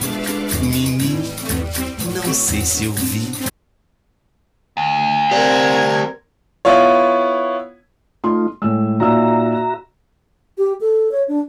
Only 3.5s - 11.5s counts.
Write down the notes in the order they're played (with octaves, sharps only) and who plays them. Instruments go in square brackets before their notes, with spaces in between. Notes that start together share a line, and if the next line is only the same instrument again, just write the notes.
[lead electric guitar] D2
[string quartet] C4 A#4 G#6 [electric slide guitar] G4 C5 D5
[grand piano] B3 E4 F4 C#5
[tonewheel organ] A3 D#4 F4 [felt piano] C6
[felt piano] A2 E6 [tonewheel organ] G#3
[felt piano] A#2 D#4 E6 [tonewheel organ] F#4 E5 A#5
[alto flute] G4
A4
C#5
D4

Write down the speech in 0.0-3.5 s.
Mimi, não sei se eu vi